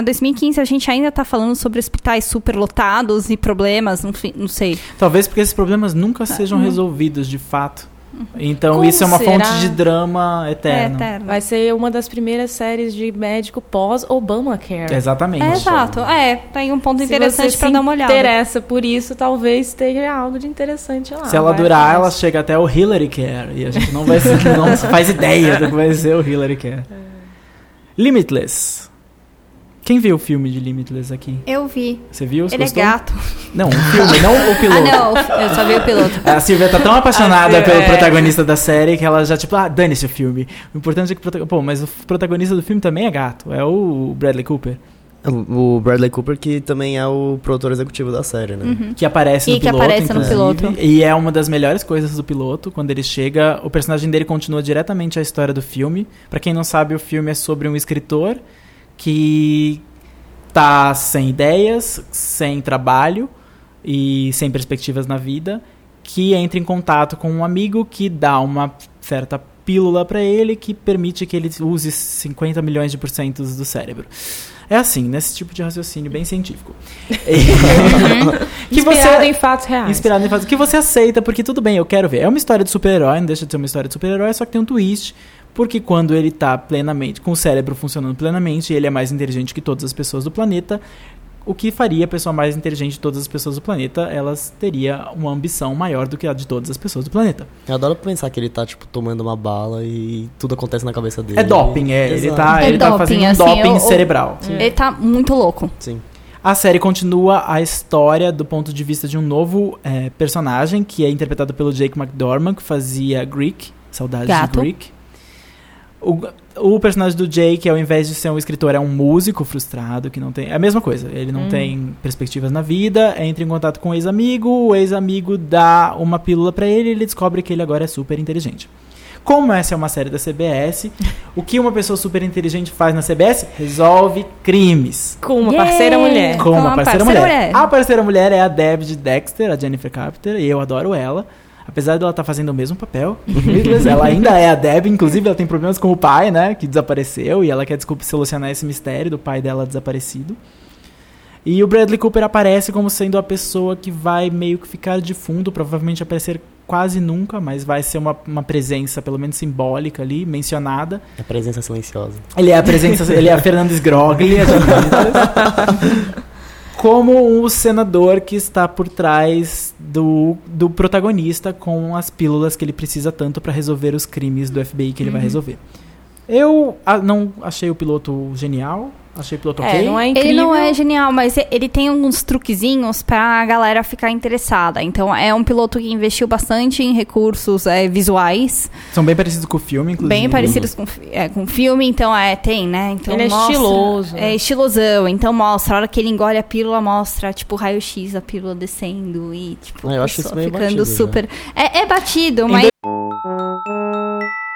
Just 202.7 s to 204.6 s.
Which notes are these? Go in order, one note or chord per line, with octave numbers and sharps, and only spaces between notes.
G#2 A5
E6
F#3
E6
G#3 E7
E6
B6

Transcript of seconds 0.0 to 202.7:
Em 2015 a gente ainda tá falando sobre hospitais superlotados e problemas, enfim, não sei. Talvez porque esses problemas nunca Tá. sejam Uhum. resolvidos de fato. Então Como isso é uma será? fonte de drama É eterno. eterno. Vai ser uma das primeiras séries de médico pós-Obamacare. Exatamente. É, exato. É, tem um ponto Se interessante se dar uma olhada. interessa por isso, talvez tenha algo de interessante lá. Se ela durar, atrás. ela chega até o Hillary Care. E a gente não, vai, não faz ideia do que vai ser o Hillary Care. Limitless. Quem viu o filme de Limitless aqui? Eu vi. Você viu? Você Ele gostou? é gato. Não, o filme, não o Ah, piloto. não. Eu só vi o piloto. A Silvia tá tão apaixonada A Silvia, pelo é. protagonista da série que ela já, tipo, ah, dane-se o filme. O importante é que. o prota- Pô, mas o protagonista do filme também é gato. É o Bradley Cooper. O Bradley Cooper, que também é o produtor executivo da série, né? Que aparece E no que piloto. aparece no piloto. E é uma das melhores coisas do piloto. Quando ele chega, o personagem dele continua diretamente a história do filme. Pra quem não sabe, o filme é sobre um escritor que tá sem ideias, sem trabalho e sem perspectivas na vida, que entra em contato com um amigo que dá uma certa pílula pra ele que permite que ele use 50 milhões de porcentos do cérebro. É assim, nesse tipo de raciocínio bem científico. que Inspirado você em fatos reais. inspirado em fazer que você aceita porque tudo bem, eu quero ver. É uma história de super-herói, não deixa de ser uma história de super-herói, só que tem um twist, porque quando ele tá plenamente com o cérebro funcionando plenamente, ele é mais inteligente que todas as pessoas do planeta. O que faria a pessoa mais inteligente de todas as pessoas do planeta, elas teria uma ambição maior do que a de todas as pessoas do planeta. Eu adoro pensar que ele tá, tipo, tomando uma bala e tudo acontece na cabeça dele. É doping, é, ele Exato. tá, É ele tá doping, fazendo um assim, doping eu- eu- cerebral. Ele tá muito louco. Sim. A série continua a história do ponto de vista de um novo eh, personagem, que é interpretado pelo Jake McDormand, que fazia Greek, Saudades Gato. de Greek. O, o personagem do Jake, ao invés de ser um escritor, é um músico frustrado, que não tem... É a mesma coisa, ele não Hum. tem perspectivas na vida, entra em contato com o ex-amigo, o ex-amigo dá uma pílula pra ele e ele descobre que ele agora é super inteligente. Como essa é uma série da CBS, o que uma pessoa super inteligente faz na CBS? Resolve crimes. Com uma Yeah! parceira mulher. Com uma parceira, parceira mulher. mulher. A parceira mulher é a Deb de Dexter, a Jennifer Carpenter, e eu adoro ela. Apesar dela estar fazendo o mesmo papel, Limitless, ela ainda é a Deb, inclusive ela tem problemas com o pai, né, que desapareceu, e ela quer desculpa solucionar esse mistério do pai dela desaparecido. E o Bradley Cooper aparece como sendo a pessoa que vai meio que ficar de fundo, provavelmente aparecer quase nunca, mas vai ser uma, uma presença, pelo menos simbólica ali, mencionada. A presença silenciosa. Ele é a presença, ele é a Fernandes Grogli, a de Limitless. como o senador que está por trás do, do protagonista com as pílulas que ele precisa tanto para resolver os crimes do FBI que ele vai resolver. Eu ah, não achei o piloto genial, achei o piloto É, ok. não é incrível. Ele não é genial, mas ele tem alguns truquezinhos pra galera ficar interessada. Então, é um piloto que investiu bastante em recursos é, visuais, São bem parecidos com o filme, inclusive. bem parecidos com, é, com filme. Então, é, tem, né? Então, Ele é mostra- estiloso. É estilosão. Então, mostra. A hora que ele engole a pílula, mostra, tipo, o raio-x, a pílula descendo e, tipo, Ah, eu acho isso meio ficando batido super... É, é batido, Em mas...